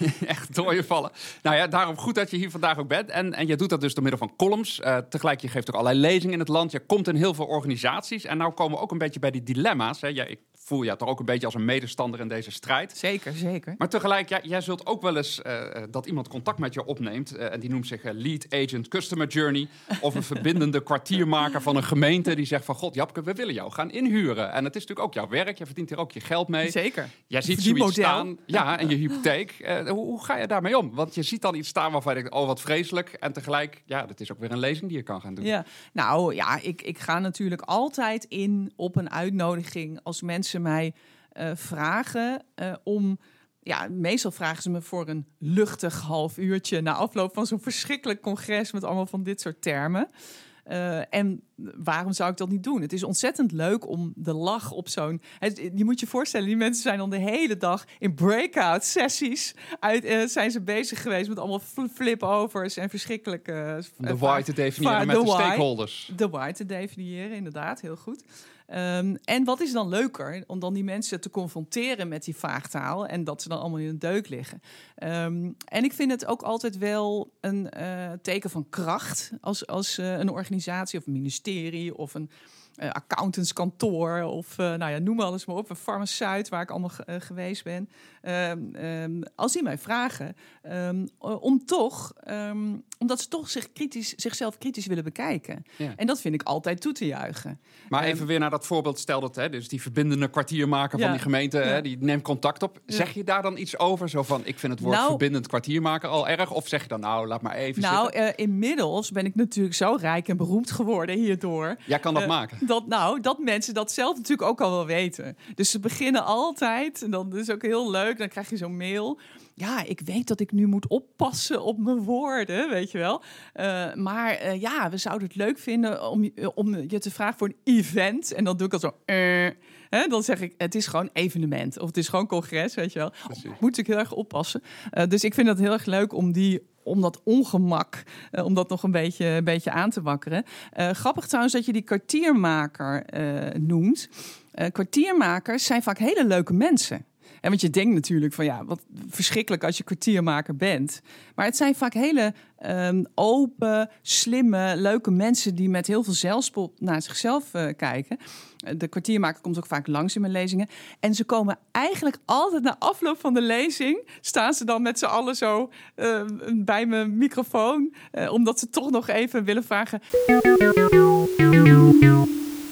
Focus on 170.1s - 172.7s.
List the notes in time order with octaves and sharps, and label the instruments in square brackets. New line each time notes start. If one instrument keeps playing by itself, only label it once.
[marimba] B4
[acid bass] B3 [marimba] A4
[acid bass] B3 [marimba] F#4
[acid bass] G#3 [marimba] G#4
[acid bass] F#3 [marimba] G#4
[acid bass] E3 [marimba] F#4
[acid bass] D3 [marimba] E4
[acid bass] E3 [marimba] D4
[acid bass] D3
[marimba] C#4
E4
D4
[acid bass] C#3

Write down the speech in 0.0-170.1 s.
echt dooien vallen. Nou ja, daarom goed dat je hier vandaag ook bent. En, en je doet dat dus door middel van columns. tegelijk, je geeft ook allerlei lezingen in het land. Je komt in heel veel organisaties. En nou komen we ook een beetje bij die dilemma's. Hè. Ja, ik voel je toch ook een beetje als een medestander in deze strijd. Zeker, zeker. Maar tegelijk, ja, jij zult ook wel eens dat iemand contact met je opneemt. en die noemt zich lead agent customer journey. Of een verbindende kwartiermaker van een gemeente die zegt van... God, Japke, we willen jou gaan inhuren. En het is natuurlijk ook jouw werk. Je verdient hier ook je geld mee. Zeker. Jij ziet zoiets model. staan. Ja, en je hypotheek. Eh, hoe, hoe ga je daarmee om? Want je ziet dan iets staan waarvan je denkt... Oh, wat vreselijk. En tegelijk, ja, dat is ook weer een lezing die je kan gaan doen. Ja, nou ja, ik, ik ga natuurlijk altijd in op een uitnodiging als mensen mij eh, vragen eh, om. Ja, meestal vragen ze me voor een luchtig half uurtje na afloop van zo'n verschrikkelijk congres met allemaal van dit soort termen. Eh, en waarom zou ik dat niet doen? Het is ontzettend leuk om de lach op zo'n. Je moet je voorstellen, die mensen zijn dan de hele dag in breakout sessies. Uit, eh, zijn ze bezig geweest met allemaal fl- flip-overs en verschrikkelijke. Om eh, de why te definiëren met de, stakeholders. De why te definiëren, inderdaad, heel goed. Ehm, en wat is dan leuker? Om dan die mensen te confronteren met die vaagtaal en dat ze dan allemaal in een deuk liggen. Ehm, en ik vind het ook altijd wel een eh, teken van kracht als, als eh, een organisatie of een ministerie of een eh, accountantskantoor of eh, nou ja, noem alles maar op, een farmaceut waar ik allemaal eh, geweest ben. Ehm, ehm, als die mij vragen ehm, om toch, omdat ze toch zich kritisch, zichzelf kritisch willen bekijken. Ja. En dat vind ik altijd toe te juichen. Maar even weer naar dat voorbeeld. Stel dat hè, dus die verbindende kwartiermaker Ja. van die gemeente, Ja. hè, die neemt contact op. Zeg je daar dan iets over? Zo van, ik vind het woord Nou- verbindend kwartiermaker al erg. Of zeg je dan, nou, laat maar even Nou, eh, inmiddels ben ik natuurlijk zo rijk en beroemd geworden hierdoor. Jij kan dat Eh, maken. Dat, nou, dat mensen dat zelf natuurlijk ook al wel weten. Dus ze beginnen altijd, en dat is ook heel leuk, dan krijg je zo'n mail. Ja, ik weet dat ik nu moet oppassen op mijn woorden, weet je wel. Eh, maar eh, ja, we zouden het leuk vinden om, je- om je te vragen voor een event. En dan doe ik al zo, eh, hè, dan zeg ik, het is gewoon evenement. Of het is gewoon congres, weet je wel. Moet ik heel erg oppassen. Eh, dus ik vind het heel erg leuk om die om dat ongemak, eh, om dat nog een beetje, een beetje aan te wakkeren. Eh, grappig trouwens dat je die kwartiermaker eh, noemt. Eh, kwartiermakers zijn vaak hele leuke mensen. En want je denkt natuurlijk van ja, wat verschrikkelijk als je kwartiermaker bent. Maar het zijn vaak hele ehm, open, slimme, leuke mensen die met heel veel zelfspot naar zichzelf eh, kijken. De kwartiermaker komt ook vaak langs in mijn lezingen. En ze komen eigenlijk altijd na afloop van de lezing. staan ze dan met z'n allen zo eh, bij mijn microfoon. eh, omdat ze toch nog even willen vragen.